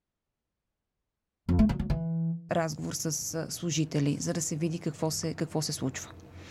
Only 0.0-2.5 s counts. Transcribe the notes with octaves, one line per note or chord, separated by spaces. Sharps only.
F2
A3
F#3
F#3
E3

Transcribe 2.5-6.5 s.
разговор с служители, за да се види какво се, какво се случва.